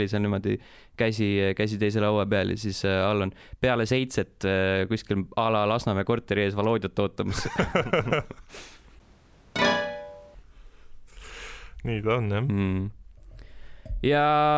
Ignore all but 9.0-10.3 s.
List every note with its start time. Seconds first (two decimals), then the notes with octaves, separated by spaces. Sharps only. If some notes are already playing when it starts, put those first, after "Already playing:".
9.56 F#5
9.59 B4
9.62 D5
9.65 G#5